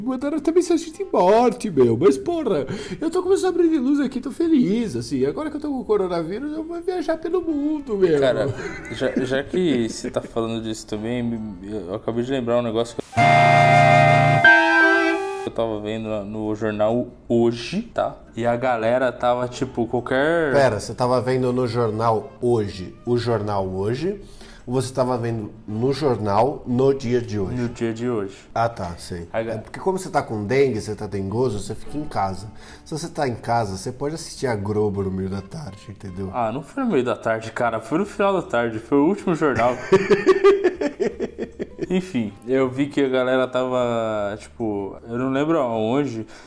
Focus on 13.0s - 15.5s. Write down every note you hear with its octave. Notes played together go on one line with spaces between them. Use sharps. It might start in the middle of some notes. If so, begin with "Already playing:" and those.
A#2 D3 D#5 F5 G5
E4 G#5 A#5 G6
G4 G#5